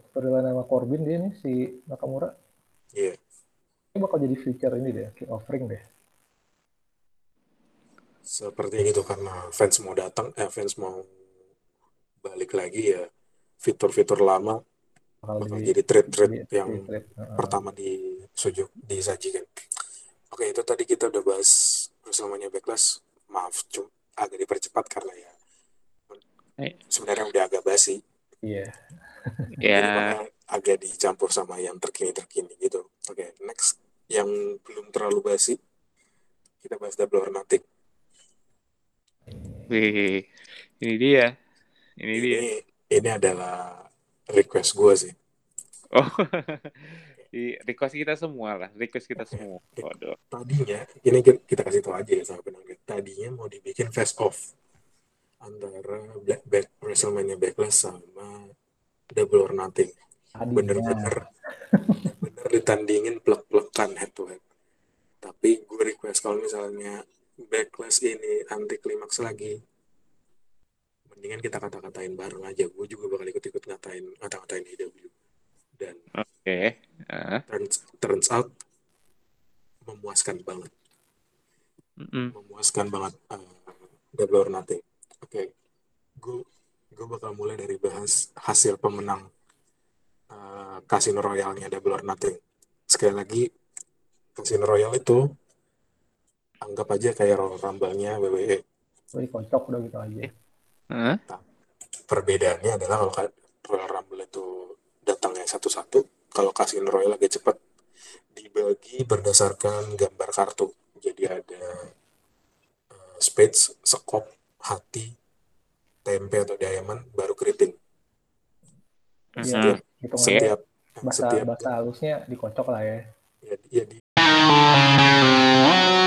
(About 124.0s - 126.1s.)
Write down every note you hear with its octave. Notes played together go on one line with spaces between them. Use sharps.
E3
D#3
D3
C#3
C#3
C3
F#3